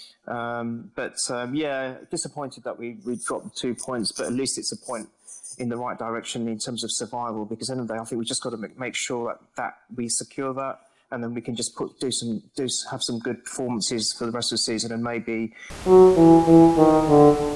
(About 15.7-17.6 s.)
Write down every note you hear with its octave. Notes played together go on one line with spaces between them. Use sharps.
F#3
E3
E3
D#3
D3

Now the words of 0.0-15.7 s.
um, but um, yeah, disappointed that we, we dropped two points, but at least it's a point in the right direction in terms of survival. Because end of the day, I think we just got to make, make sure that, that we secure that. And then we can just put do some do have some good performances for the rest of the season, and maybe